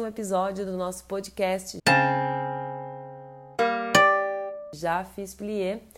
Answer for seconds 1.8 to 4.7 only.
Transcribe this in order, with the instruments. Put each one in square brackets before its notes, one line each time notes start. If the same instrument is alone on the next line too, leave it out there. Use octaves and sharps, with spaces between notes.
[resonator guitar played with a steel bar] C#3 C4 [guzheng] A5
[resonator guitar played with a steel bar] G3 A#3
[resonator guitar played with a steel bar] G4 [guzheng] D5